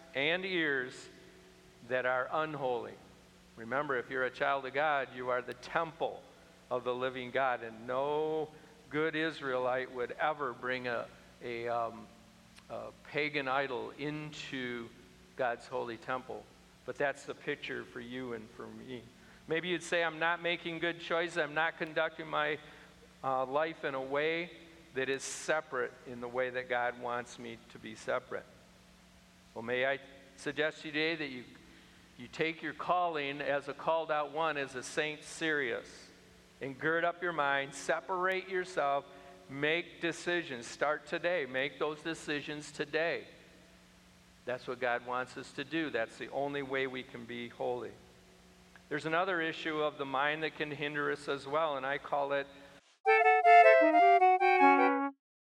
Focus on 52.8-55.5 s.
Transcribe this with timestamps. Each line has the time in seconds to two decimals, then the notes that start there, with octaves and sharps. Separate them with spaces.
53.05 A4 G5
53.18 F5
53.24 A4 F#5
53.43 A4 F5
53.62 C5 E5
53.82 D#4
53.91 F5
54.02 G4
54.20 F#4 F#5
54.39 F#4 G5
54.58 C#4 G#5
54.77 B4 G5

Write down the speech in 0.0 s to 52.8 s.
and ears that are unholy. Remember, if you're a child of God, you are the temple of the living God, and no good Israelite would ever bring a, a, um, a pagan idol into God's holy temple. But that's the picture for you and for me. Maybe you'd say, I'm not making good choices. I'm not conducting my uh, life in a way that is separate in the way that God wants me to be separate. Well, may I suggest to you today that you, you take your calling as a called out one, as a saint, serious. And gird up your mind, separate yourself, make decisions. Start today. Make those decisions today. That's what God wants us to do. That's the only way we can be holy. There's another issue of the mind that can hinder us as well, and I call it,